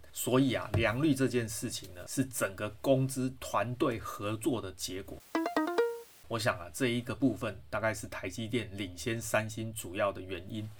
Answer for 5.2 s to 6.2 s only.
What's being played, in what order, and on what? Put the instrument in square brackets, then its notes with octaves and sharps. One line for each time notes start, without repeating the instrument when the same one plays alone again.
[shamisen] E4
F5
D#4
F4
A#4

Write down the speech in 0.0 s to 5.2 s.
所以啊，良率这件事情呢，是整个公司团队合作的结果。